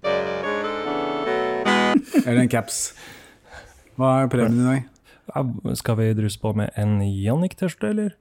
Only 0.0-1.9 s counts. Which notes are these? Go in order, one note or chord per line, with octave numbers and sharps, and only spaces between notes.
F#2 C#3 G#3 D5
D5
G#2 G#3 D4 C#5
A4
C#3 E3 B3 D4
B2 F#3 A3
E2 B2 G#3 B3